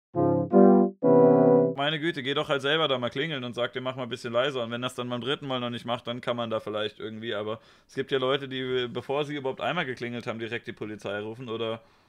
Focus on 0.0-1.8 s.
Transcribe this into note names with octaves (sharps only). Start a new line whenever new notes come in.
G#2 C#3 F3
G3 B3 F4
C3 E3 B3 C#4 E4 B4